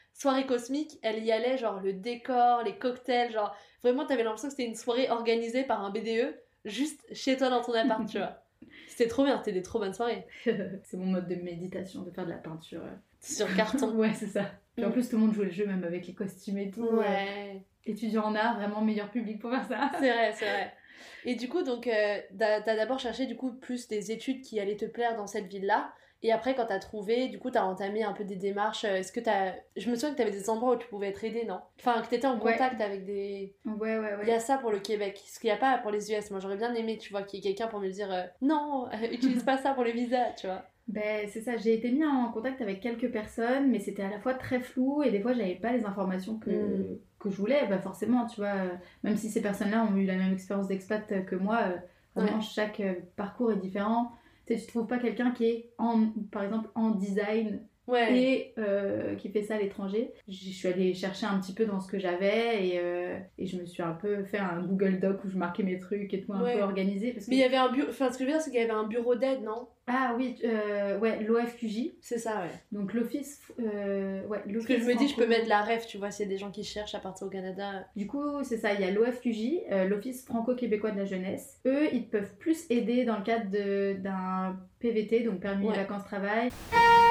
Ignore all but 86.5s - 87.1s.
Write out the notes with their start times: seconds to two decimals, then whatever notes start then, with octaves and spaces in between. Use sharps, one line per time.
86.73 A#4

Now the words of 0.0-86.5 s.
soirée cosmique, elle y allait, genre le décor, les cocktails, genre, vraiment, t'avais l'impression que c'était une soirée organisée par un BDE, juste chez toi dans ton appart, tu vois. C'était trop bien, c'était des trop bonnes soirées. c'est mon mode de méditation, de faire de la peinture. Sur carton. ouais, c'est ça. Puis en Mm. plus, tout le monde jouait le jeu, même avec les costumes et tout. Ouais. Étudiant en art, vraiment meilleur public pour faire ça. C'est vrai, c'est vrai. Et du coup, donc, euh, t'as t'as d'abord cherché du coup plus des études qui allaient te plaire dans cette ville-là. Et après, quand t'as trouvé, du coup, t'as entamé un peu des démarches. euh, Est-ce que t'as... Je me souviens que t'avais des endroits où tu pouvais être aidé, non? Enfin, que t'étais en Ouais. contact avec des... Ouais, ouais, Il y ouais. a ça pour le Québec, ce qu'il n'y a pas pour les US. Moi, j'aurais bien aimé, tu vois, qu'il y ait quelqu'un pour me dire euh, non, euh, utilise pas ça pour le visa, tu vois. Ben, c'est ça, j'ai été mis en contact avec quelques personnes, mais c'était à la fois très flou et des fois j'avais pas les informations que, Mm. que je voulais. Bah forcément, tu vois, même si ces personnes-là ont eu la même expérience d'expat que moi, vraiment chaque parcours est différent. Tu tu trouves pas quelqu'un qui est, en, par exemple, en design Ouais. et euh, qui fait ça à l'étranger. Je suis allée chercher un petit peu dans ce que j'avais et, euh, et je me suis un peu fait un Google Doc où je marquais mes trucs et tout, un Ouais. peu organisé. Parce que... Mais il y avait un bureau... Enfin, ce que je veux dire, c'est qu'il y avait un bureau d'aide, non? Ah oui, euh, ouais, l'OFQJ. C'est ça, ouais. Donc l'office, euh, ouais, Parce que je me dis, je peux mettre la ref, tu vois, s'il y a des gens qui cherchent à partir au Canada. Du coup, c'est ça, il y a l'OFQJ, euh, l'Office franco-québécois de la jeunesse. Eux, ils peuvent plus aider dans le cadre de- d'un PVT, donc permis Ouais. de vacances-travail.